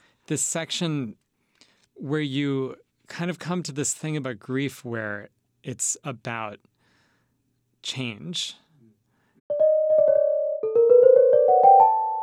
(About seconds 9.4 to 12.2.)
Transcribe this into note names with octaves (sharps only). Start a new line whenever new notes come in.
D5
D#5
D#5
D5
C#5
D5
A4
A#4
B4
C5
C#5
D5
F#5
G5
A5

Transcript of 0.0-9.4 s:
this section where you kind of come to this thing about grief where it's about change mm-hmm.